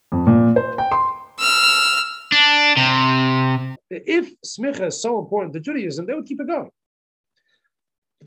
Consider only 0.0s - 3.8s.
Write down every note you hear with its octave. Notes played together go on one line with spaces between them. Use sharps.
F2
A#2
C5
G5
C6
E6 F6
D4
C3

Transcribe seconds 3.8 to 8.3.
if smicha is so important to Judaism, they would keep it going. But